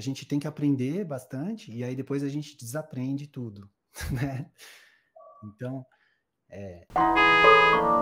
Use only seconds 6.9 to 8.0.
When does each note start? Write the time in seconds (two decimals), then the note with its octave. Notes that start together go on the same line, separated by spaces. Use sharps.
6.96 E3 D#4 F#5 C6
7.17 G#4 B5
7.44 A4 C#5 B5 C6
7.73 A#3 D4 C#6